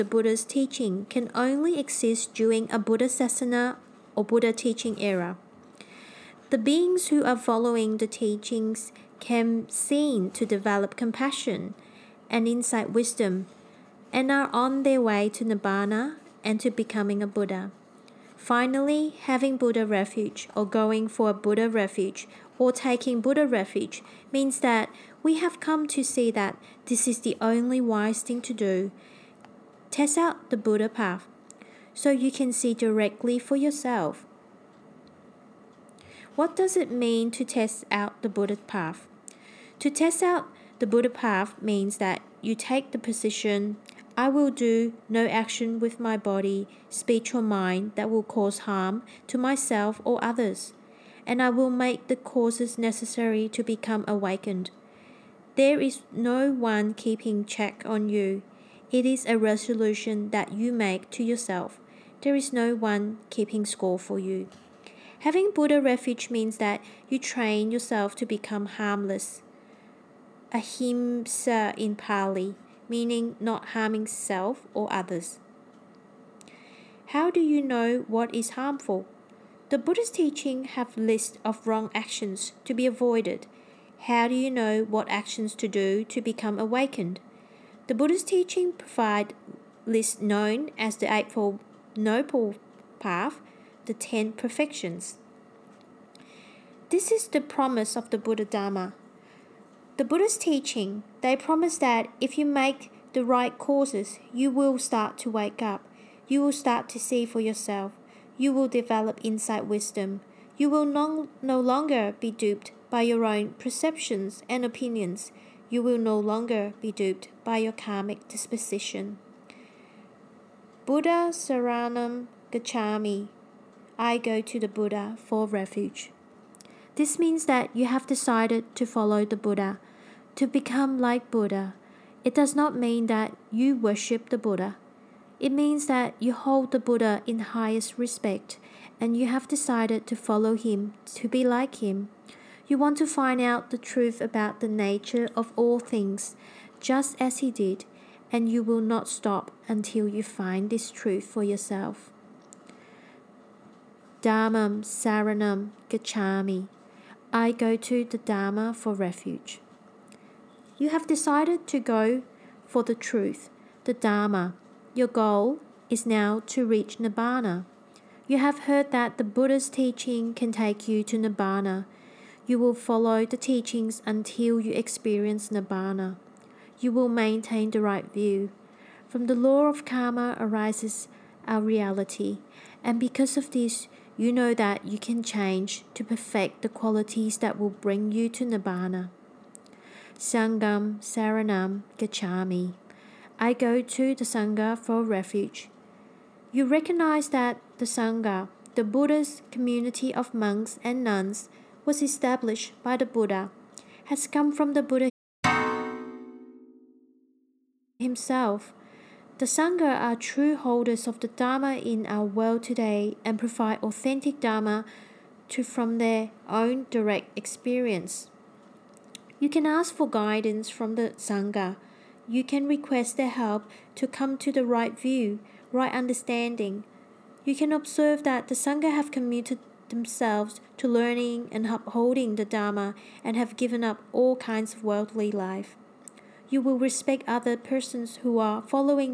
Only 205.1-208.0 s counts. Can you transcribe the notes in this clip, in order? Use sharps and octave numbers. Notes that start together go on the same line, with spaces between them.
B3 C4 D#4 F#4 A4 C5